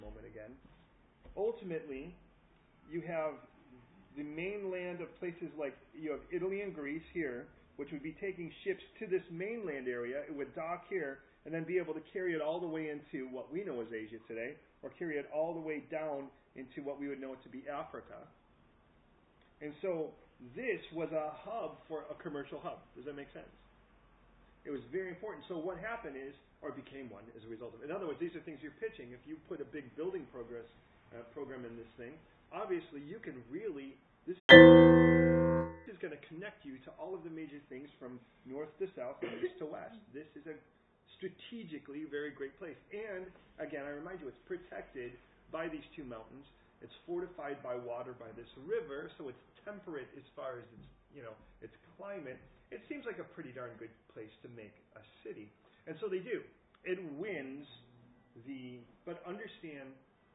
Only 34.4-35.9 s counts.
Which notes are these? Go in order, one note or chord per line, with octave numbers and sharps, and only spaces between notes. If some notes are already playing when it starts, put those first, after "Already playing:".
E2 C5 A6 B6 G7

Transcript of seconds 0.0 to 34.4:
moment again. Ultimately, you have the mainland of places like you have Italy and Greece here, which would be taking ships to this mainland area. It would dock here and then be able to carry it all the way into what we know as Asia today, or carry it all the way down into what we would know to be Africa. And so this was a hub for a commercial hub. Does that make sense? It was very important. So what happened is, or became one as a result of it. In other words, these are things you're pitching. If you put a big building progress uh, program in this thing, obviously you can really this